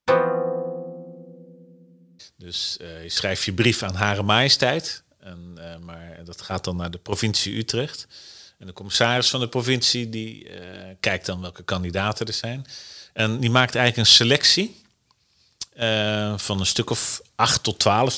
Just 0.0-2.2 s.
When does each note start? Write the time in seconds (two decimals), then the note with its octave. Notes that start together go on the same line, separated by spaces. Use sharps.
0.08 E3 F3 B3 C4 F4 F#4